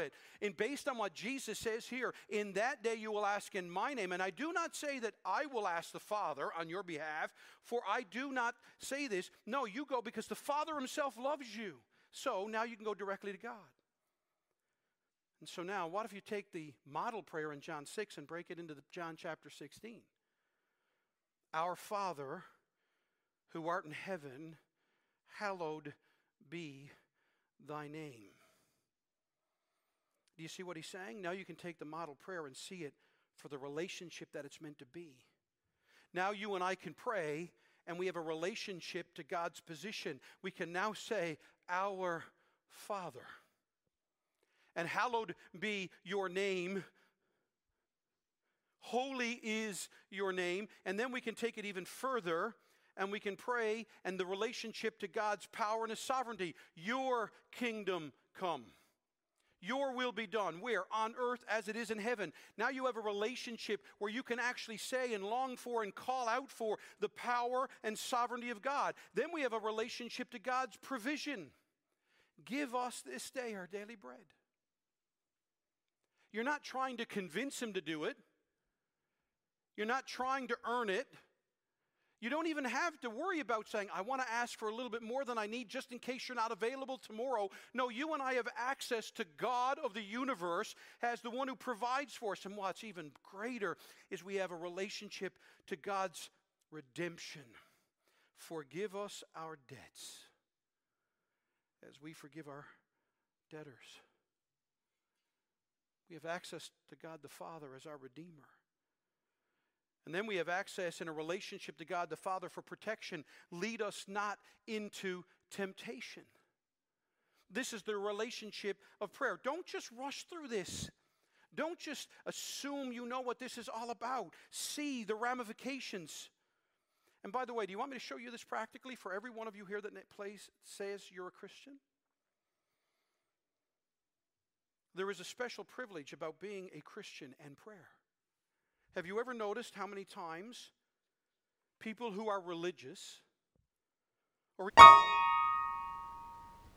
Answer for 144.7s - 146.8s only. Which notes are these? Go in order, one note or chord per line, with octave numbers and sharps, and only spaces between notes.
A#5 C#6 D#6